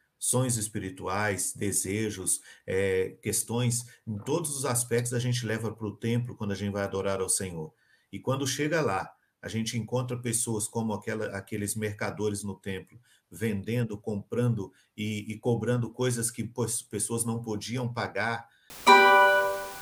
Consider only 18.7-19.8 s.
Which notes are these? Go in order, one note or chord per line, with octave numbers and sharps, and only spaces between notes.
G4 B4 D5 B5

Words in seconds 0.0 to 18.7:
Sonhos espirituais, desejos, é, questões, em todos os aspectos a gente leva para o templo quando a gente vai adorar ao Senhor. E quando chega lá, a gente encontra pessoas como aquela, aqueles mercadores no templo, vendendo, comprando e, e cobrando coisas que pessoas não podiam pagar,